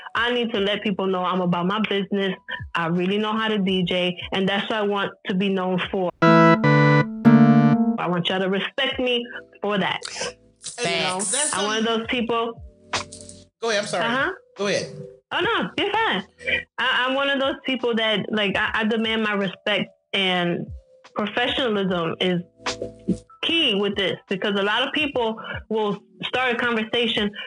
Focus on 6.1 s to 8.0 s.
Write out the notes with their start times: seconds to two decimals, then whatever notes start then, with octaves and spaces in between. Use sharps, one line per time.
6.22 E3 A3 E4 B4 F6
6.64 D3 B4
7.25 D3 A3 A#3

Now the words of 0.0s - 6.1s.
I need to let people know I'm about my business. I really know how to DJ, and that's what I want to be known for.